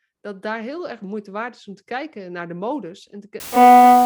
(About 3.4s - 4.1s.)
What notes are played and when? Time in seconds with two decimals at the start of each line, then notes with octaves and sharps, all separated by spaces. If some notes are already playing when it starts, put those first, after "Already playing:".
3.54 B3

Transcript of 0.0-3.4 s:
dat daar heel erg moeite waard is om te kijken naar de modus en te,